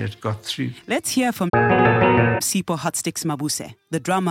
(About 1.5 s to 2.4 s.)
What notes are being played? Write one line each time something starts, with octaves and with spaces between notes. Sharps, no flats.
A#2 G#4
F#3 B3
G#4
A#2 A4
F#3 B3 A#4
A#2